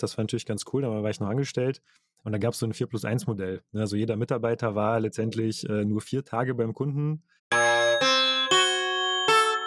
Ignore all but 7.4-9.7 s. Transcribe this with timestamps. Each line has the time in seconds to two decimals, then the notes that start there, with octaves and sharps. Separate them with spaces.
7.52 A#2 G#6
8.01 C4
8.51 F#4 G7
9.28 A4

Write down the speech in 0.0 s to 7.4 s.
Das war natürlich ganz cool, da war ich noch angestellt und da gab es so ein 4 plus 1 Modell. Ne, also jeder Mitarbeiter war letztendlich äh, nur vier Tage beim Kunden